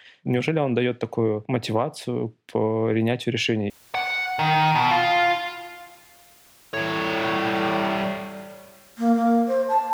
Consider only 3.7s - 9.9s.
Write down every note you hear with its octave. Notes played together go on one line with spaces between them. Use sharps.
F#5
D#3
B2
F4
A2 G3 C#5
A#3
A#3
C5
A5